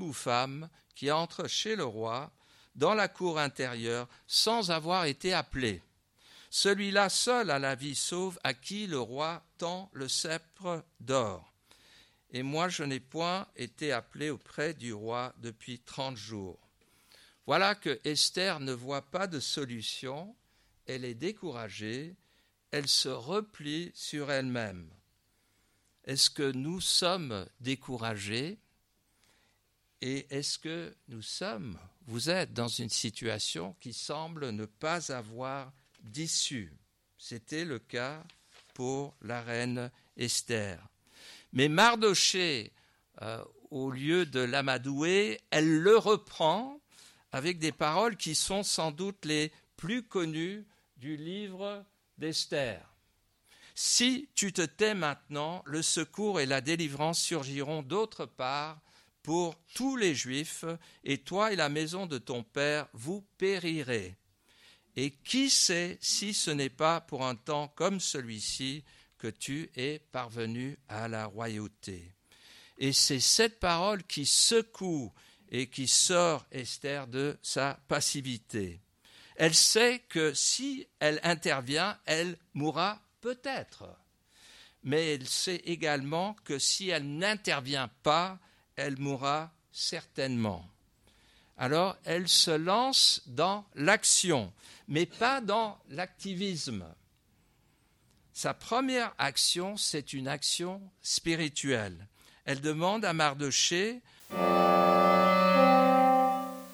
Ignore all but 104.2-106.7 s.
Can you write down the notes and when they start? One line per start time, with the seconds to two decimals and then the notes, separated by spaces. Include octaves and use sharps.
104.32 F2 F#3 D5
105.56 C4